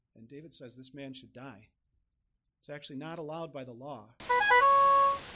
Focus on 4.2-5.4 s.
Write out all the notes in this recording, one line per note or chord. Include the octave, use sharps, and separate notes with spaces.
B4
G#5
B4
C#5